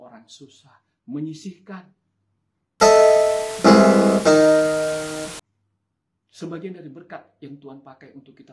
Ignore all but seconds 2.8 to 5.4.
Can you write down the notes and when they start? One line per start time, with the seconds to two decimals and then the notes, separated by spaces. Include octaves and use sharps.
2.81 A4 D#5 E5
3.65 C2 E3 G#3
4.26 D#3 D#4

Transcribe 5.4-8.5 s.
Sebagian dari berkat yang Tuhan pakai untuk kita